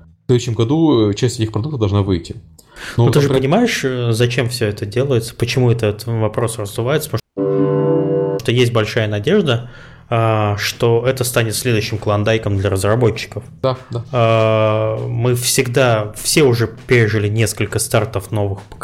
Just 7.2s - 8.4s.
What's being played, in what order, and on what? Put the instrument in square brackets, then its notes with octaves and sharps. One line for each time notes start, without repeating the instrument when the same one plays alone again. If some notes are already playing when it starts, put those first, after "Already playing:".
[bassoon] G2 [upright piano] D3
[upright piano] D3
E3